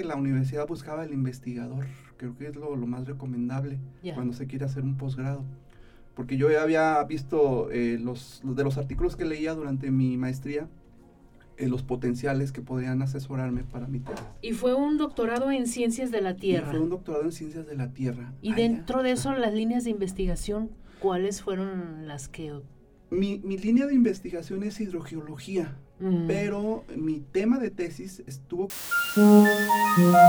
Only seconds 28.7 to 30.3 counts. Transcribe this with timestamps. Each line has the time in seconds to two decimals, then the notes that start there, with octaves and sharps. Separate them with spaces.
28.91 F6
29.16 G#3
29.45 A6
29.69 A#5
29.85 D#6
29.96 F3
30.13 F5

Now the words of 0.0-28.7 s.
la universidad, buscaba el investigador. Creo que es lo, lo más recomendable Ya. cuando se quiere hacer un posgrado. Porque yo ya había visto eh, los, de los artículos que leía durante mi maestría, eh, los potenciales que podrían asesorarme para mi tesis. Y fue un doctorado en ciencias de la Y Tierra. fue un doctorado en ciencias de la Tierra. Y Allá. dentro de eso, las líneas de investigación, ¿cuáles fueron las que... Mi, mi línea de investigación es hidrogeología. Mm, Pero mi tema de tesis es- tuvo